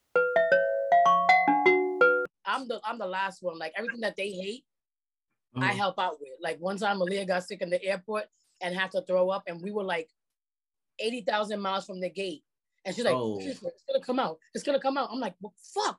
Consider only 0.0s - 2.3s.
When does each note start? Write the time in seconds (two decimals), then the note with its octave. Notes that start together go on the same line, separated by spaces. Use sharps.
0.16 B4
0.36 E5
0.52 C#5
0.92 F5
1.06 C#6
1.29 F#5
1.48 D4
1.66 F#4
2.01 B4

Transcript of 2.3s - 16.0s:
I'm the, I'm the last one. Like everything that they hate, mm. I help out with. Like one time, Malia got sick in the airport and had to throw up, and we were like eighty thousand miles from the gate, and she's like, oh. "It's gonna come out. It's gonna come out." I'm like, "Well, fuck!